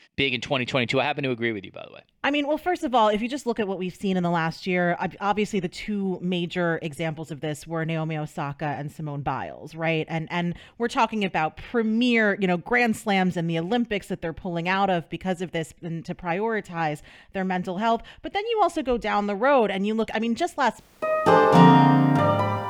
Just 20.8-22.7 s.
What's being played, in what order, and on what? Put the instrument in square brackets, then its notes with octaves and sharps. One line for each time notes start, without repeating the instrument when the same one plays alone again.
[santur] D#5
[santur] G#3 G4 A4 [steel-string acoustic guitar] D4 C5
[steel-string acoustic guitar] D3 F3 C4 [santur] A#3 A#5
[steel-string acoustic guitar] G#2 [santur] D5 F5
[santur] B5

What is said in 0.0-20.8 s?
big in 2022? I happen to agree with you, by the way. I mean, well, first of all, if you just look at what we've seen in the last year, obviously the two major examples of this were Naomi Osaka and Simone Biles, right? And and we're talking about premier, you know, grand slams and the Olympics that they're pulling out of because of this and to prioritize their mental health. But then you also go down the road and you look, I mean, just last